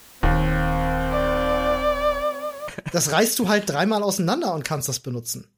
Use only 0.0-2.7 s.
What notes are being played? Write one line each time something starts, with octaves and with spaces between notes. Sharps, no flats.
D#1 D#2 C4
D5